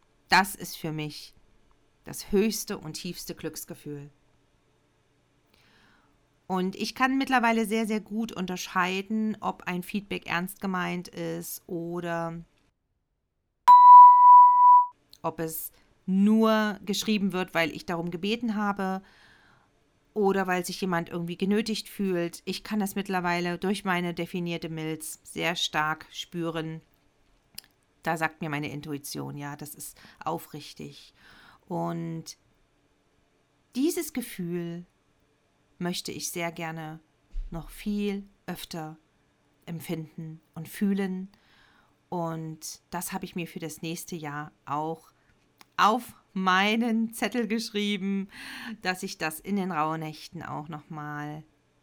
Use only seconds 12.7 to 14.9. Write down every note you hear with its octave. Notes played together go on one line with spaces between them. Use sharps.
B5